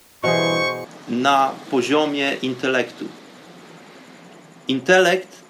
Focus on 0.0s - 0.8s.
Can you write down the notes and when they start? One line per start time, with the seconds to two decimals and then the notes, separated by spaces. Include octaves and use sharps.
0.24 G2 B2 E3 G#4 C5 C#6